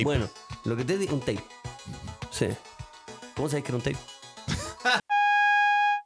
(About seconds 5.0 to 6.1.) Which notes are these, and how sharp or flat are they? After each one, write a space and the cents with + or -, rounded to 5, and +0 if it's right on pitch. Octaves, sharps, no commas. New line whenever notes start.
G#5 -15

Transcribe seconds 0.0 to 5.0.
Bueno, lo que te di, un tape. Sí. ¿Cómo sabes que era un tape?